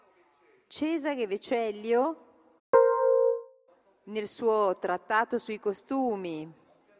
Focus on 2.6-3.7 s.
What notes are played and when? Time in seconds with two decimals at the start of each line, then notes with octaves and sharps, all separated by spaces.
2.73 A#4 C5